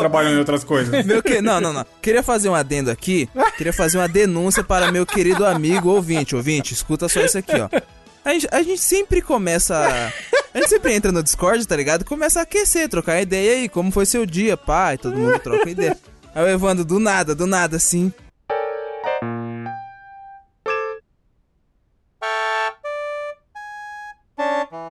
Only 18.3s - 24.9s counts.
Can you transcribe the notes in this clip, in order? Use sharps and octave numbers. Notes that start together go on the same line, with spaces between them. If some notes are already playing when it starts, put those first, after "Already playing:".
A4 A#4 C#5 D5 G5 G#5
C5 D5 D#5 F#5 A#5
A#2
G5
A4 C5 D6 G#6 E7
A4 E5 G5 A5 C#6 F6
D5
G#5
C#4 D4 A5
E3